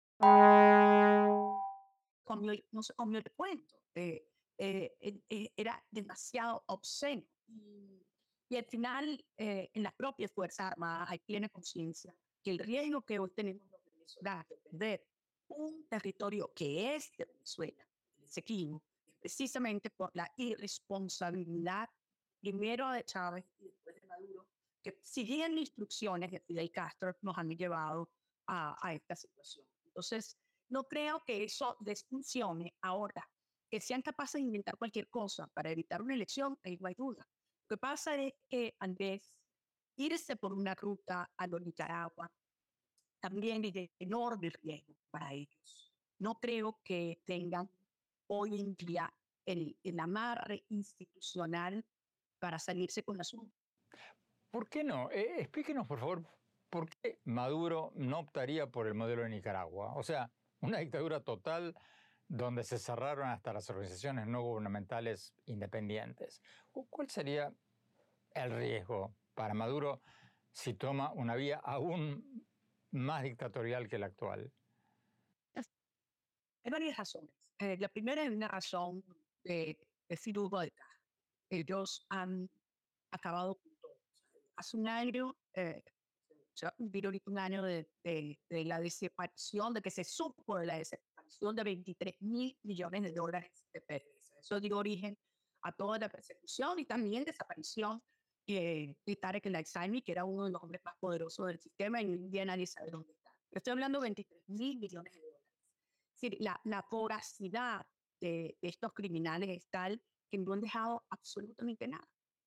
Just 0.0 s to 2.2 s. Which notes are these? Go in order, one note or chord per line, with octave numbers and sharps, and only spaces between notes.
G#3 G5 B5